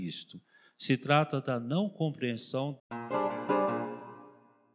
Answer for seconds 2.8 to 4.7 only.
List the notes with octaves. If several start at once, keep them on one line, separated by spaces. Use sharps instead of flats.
A#2
G3 D4 G#4 C5
A#2
G3 D4 G#4 C5
A#2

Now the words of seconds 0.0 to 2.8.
isto. Se trata da não compreensão